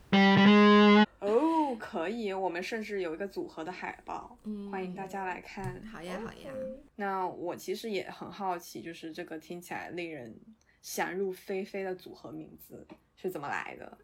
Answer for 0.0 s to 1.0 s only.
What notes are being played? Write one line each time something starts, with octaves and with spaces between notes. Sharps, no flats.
G3
G3
G#3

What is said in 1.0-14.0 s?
哦，可以，我们甚至有一个组合的海报，嗯欢迎大家来看。好呀，好呀。那我其实也很好奇，就是这个听起来令人想入非非的组合名字是怎么来的？